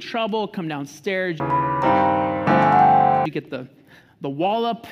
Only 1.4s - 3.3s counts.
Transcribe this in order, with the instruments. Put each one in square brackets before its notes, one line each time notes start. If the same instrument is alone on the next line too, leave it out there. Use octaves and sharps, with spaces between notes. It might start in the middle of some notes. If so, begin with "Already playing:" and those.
Already playing: [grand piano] D#2 C#3 E3
[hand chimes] B5
[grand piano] G2 D#3 G3 C4 [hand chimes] A#5
[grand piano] G2 D3 F3 A3 C4 [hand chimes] G#5
[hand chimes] G#5
F#5
G5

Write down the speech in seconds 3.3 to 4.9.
you get the, the wallop,